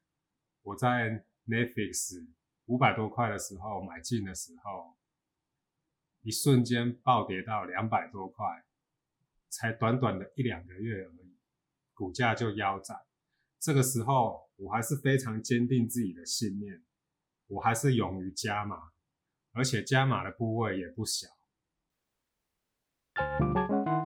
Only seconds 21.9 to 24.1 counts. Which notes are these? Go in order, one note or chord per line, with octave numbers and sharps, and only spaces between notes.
D2 C5 G#5 F6 A6
D2 B2 F3 G3 F4 D6
C#2 F#3 G#4 A5 D6 G#6
G#3 C#4 F#5
D#3 E4 F#5 C6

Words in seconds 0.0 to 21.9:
我在 Netflix 五百多块的时候买进的时候，一瞬间暴跌到两百多块，才短短的一两个月而已，股价就腰斩。这个时候我还是非常坚定自己的信念。我还是勇于加码，而且加码的部位也不小。